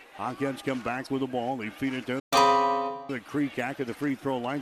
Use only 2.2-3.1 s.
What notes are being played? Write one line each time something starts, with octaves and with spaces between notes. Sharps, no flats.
C#3 C4 G#4 B5 D6